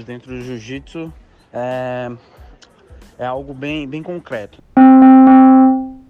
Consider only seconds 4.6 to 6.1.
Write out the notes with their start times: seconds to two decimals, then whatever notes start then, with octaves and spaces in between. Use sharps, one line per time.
4.77 C4
5.02 C4
5.27 C4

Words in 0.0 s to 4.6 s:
dentro do jiu-jitsu é, é algo bem, bem concreto,